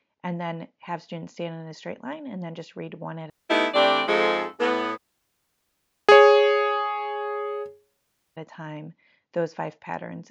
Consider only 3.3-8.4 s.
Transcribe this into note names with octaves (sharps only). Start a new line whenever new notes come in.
A3 B3 D#4 E4 G4 B4
E3 A3 C4 D4 G4 D5
F2 G#2 F3 G#3 G#4 A4
A2 B3
G#4 C#5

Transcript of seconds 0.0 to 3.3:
and then have students stand in a straight line and then just read one at